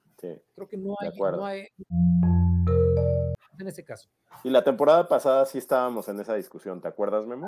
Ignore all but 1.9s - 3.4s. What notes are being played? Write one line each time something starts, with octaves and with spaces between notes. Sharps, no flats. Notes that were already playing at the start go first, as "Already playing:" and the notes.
Already playing: F2 F3
F2
C3 A#4
D5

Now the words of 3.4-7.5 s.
en ese caso. Y la temporada pasada sí estábamos en esa discusión, ¿te acuerdas, Memo?